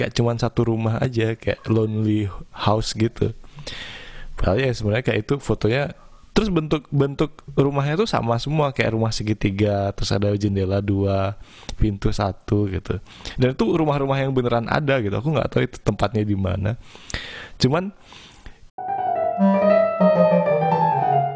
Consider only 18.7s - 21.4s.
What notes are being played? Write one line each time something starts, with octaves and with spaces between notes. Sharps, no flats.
F#5
G5
F#5
F5
E5
F5
G3
D5
D#5
E5
F#3 D#5
F3 D#5
F3 D5
D#3 D5
E3 G5
E3 A5
G#5
C#3 G5
F#5
F5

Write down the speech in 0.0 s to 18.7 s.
kayak cuma satu rumah aja, kayak lonely house gitu. Padahal ya sebenarnya kayak itu fotonya terus bentuk bentuk rumahnya tuh sama semua kayak rumah segitiga terus ada jendela dua pintu satu gitu. Dan itu rumah-rumah yang beneran ada gitu aku nggak tahu itu tempatnya di mana. Cuman